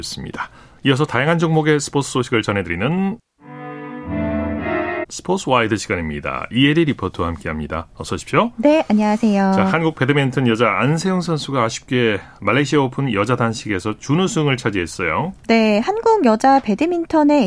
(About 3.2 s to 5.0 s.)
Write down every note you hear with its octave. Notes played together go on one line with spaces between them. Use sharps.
D3 B3
E2 G#2 A3 D4 E5
D#4 F4 F#4 G#4 D#5 E5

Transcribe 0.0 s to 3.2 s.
있습니다. 이어서 다양한 종목의 스포츠 소식을 전해드리는